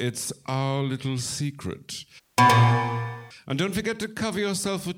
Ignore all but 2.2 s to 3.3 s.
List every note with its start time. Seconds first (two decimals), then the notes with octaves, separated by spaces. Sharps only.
2.38 B2
2.50 A#2